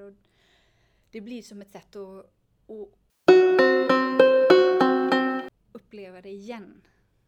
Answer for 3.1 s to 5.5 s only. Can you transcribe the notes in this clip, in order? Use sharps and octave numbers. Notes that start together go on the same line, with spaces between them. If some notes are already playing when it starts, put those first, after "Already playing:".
F#4
C4
C4
C5
F#4
C4
C4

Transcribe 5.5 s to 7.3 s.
uppleva det igen.